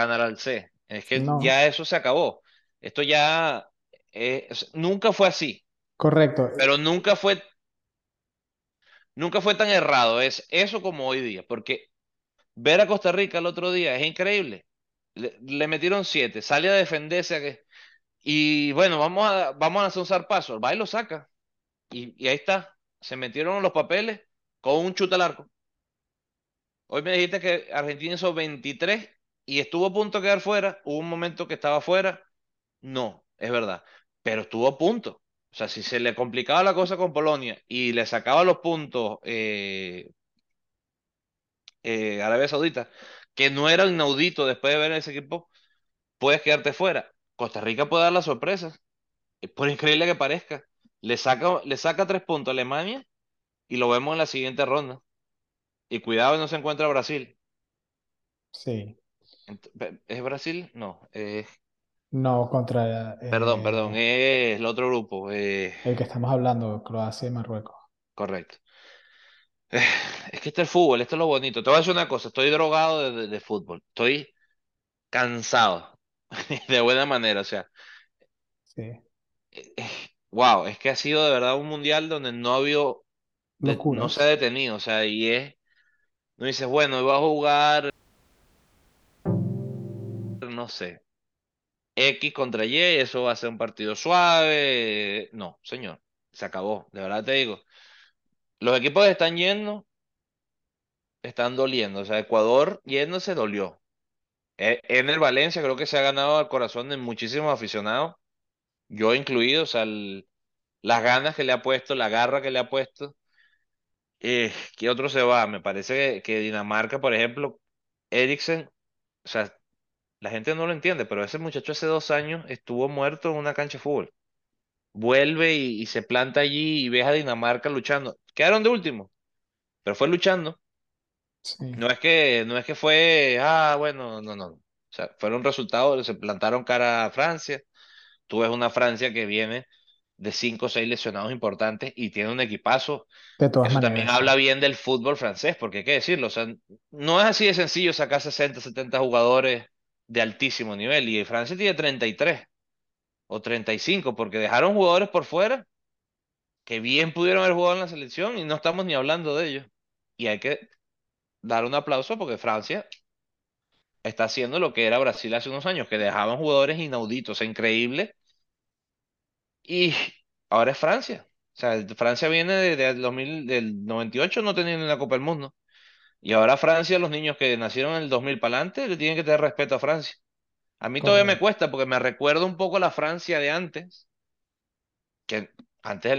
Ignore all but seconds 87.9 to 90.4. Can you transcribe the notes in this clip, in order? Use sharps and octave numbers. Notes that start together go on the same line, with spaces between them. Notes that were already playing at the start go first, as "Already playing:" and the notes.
A2 C3 F3 G3